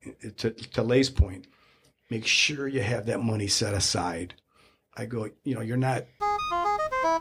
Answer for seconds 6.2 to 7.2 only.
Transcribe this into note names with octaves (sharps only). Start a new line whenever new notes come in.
G#4
D#6
F4
G#4
D#5
C5
E4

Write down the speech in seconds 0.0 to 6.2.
to, to Laith's point, make sure you have that money set aside. I go, you know, you're not.